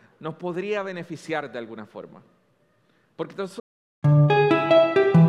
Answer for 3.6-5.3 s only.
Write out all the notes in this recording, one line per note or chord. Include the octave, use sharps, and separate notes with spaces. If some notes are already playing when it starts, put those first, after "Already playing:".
D3
G#4
E4
E5
G4
E3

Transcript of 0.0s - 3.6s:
nos podría beneficiar de alguna forma. Porque